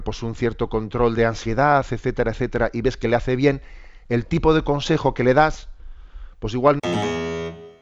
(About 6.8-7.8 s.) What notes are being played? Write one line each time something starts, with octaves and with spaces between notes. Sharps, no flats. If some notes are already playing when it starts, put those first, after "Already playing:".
F2
G#2
E2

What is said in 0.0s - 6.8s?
pues un cierto control de ansiedad etcétera etcétera y ves que le hace bien el tipo de consejo que le das pues igual